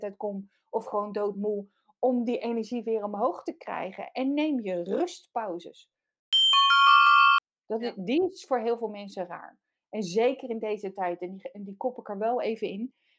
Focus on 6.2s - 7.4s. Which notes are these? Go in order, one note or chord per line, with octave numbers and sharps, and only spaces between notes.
G7
C#6
F6
D6
D6